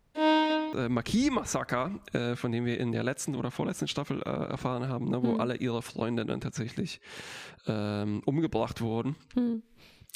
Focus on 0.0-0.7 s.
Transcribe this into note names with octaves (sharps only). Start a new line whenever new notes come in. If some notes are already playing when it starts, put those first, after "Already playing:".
D#4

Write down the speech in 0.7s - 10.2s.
äh, Marquis-Massaker, äh, von dem wir in der letzten oder vorletzten Staffel äh, erfahren haben, ne, wo mhm. alle ihre Freunde dann tatsächlich ähm, umgebracht wurden. Mhm.